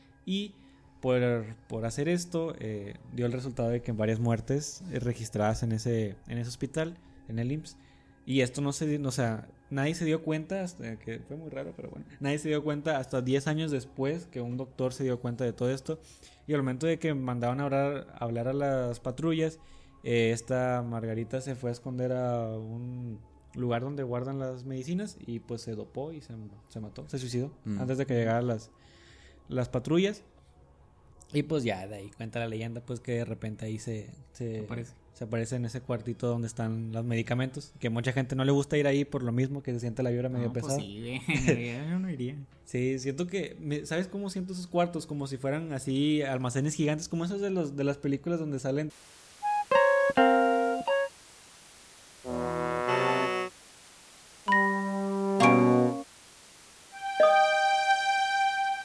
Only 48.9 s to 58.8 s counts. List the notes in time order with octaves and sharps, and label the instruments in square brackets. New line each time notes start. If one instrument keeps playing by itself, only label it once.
[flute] G#5
[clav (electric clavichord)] C5 A#5 [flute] C#5
[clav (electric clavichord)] C4 [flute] A#4 [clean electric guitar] F5
[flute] C#5 [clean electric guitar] A#5
[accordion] E2 [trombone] B2
[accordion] C3 A5 [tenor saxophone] F#3
[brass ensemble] G3 [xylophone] B5 A#6
[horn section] B2 [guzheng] A#3 C#4 [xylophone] F5 C#6 D7
[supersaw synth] G5
[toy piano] D#5 D#6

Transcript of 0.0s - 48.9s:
Y por, por hacer esto, eh, dio el resultado de que varias muertes eh, registradas en ese, en ese hospital, en el IMSS. Y esto no se o sea, nadie se dio cuenta, hasta, que fue muy raro, pero bueno, nadie se dio cuenta hasta 10 años después que un doctor se dio cuenta de todo esto. Y al momento de que mandaban a hablar, a, hablar a las patrullas, eh, esta Margarita se fue a esconder a un lugar donde guardan las medicinas y pues se dopó y se, mató, se suicidó mm. antes de que llegaran las, las patrullas. Y pues ya de ahí cuenta la leyenda pues que de repente ahí se, se, aparece. se aparece en ese cuartito donde están los medicamentos. Que mucha gente no le gusta ir ahí por lo mismo que se siente la vibra medio pues pesada. sí, yo no iría. sí, siento que, ¿sabes cómo siento esos cuartos? Como si fueran así almacenes gigantes, como esos de, los, de las películas donde salen